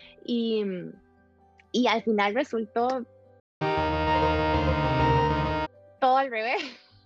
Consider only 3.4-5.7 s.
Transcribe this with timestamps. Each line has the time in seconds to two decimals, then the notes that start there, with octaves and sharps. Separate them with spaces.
3.61 D#3 G4
3.77 D#2
3.93 D#3
4.07 D#2 A#4
4.15 C5
4.22 D#3 A#4
4.38 D#2
4.53 D2 C5
4.69 D#3
4.84 C3
4.99 D2 A#4
5.14 D2
5.30 D#3
5.45 D#3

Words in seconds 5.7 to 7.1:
todo al revés.